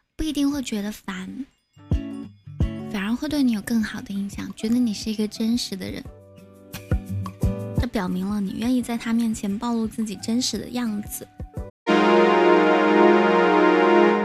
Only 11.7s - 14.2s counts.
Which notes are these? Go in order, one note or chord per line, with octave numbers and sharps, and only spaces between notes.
F#3 G#3 D#4 F4 A#4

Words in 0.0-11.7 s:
不一定会觉得烦，反而会对你有更好的印象，觉得你是一个真实的人。这表明了你愿意在他面前暴露自己真实的样子，